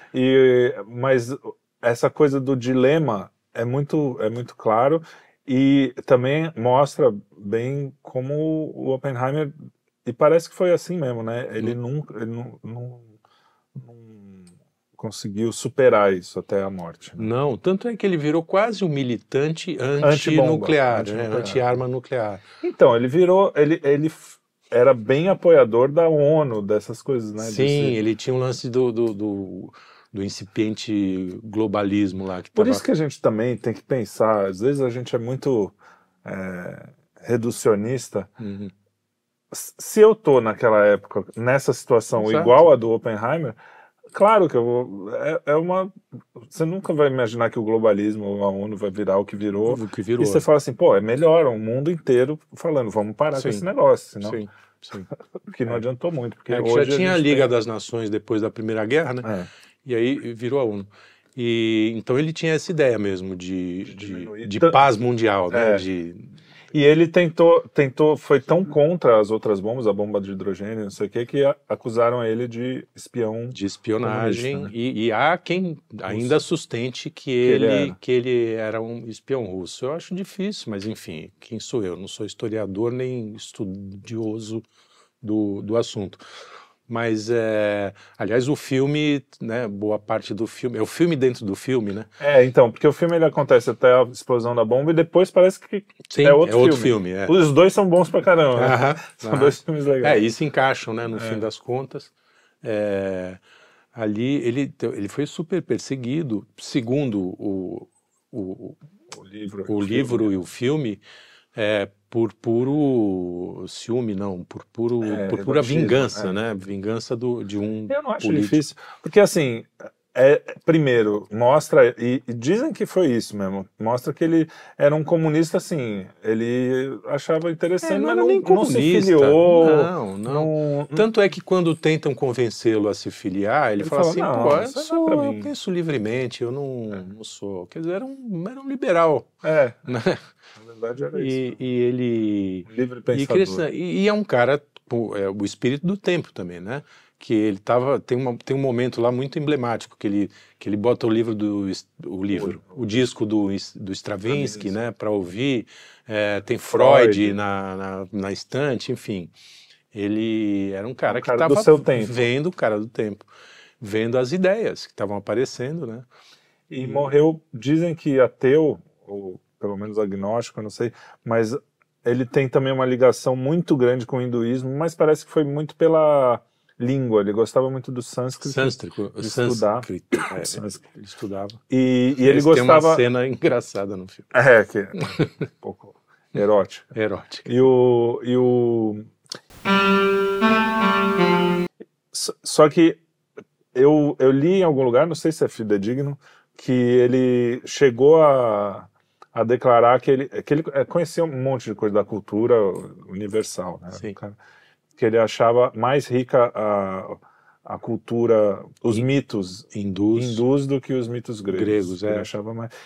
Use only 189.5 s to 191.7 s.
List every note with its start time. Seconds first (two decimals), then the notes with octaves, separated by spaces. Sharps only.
189.66 G3
190.41 A3
190.80 G3
191.18 F3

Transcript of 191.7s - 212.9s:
só- que eu, eu li em algum lugar, não sei se é fidedigno, que ele chegou a, a declarar que ele, que ele é, conhecia um monte de coisa da cultura universal, né? Sim. Que ele achava mais rica a, a cultura, os mitos Hindus, hindus do que os mitos gregos. Gregos, é. Ele achava mais.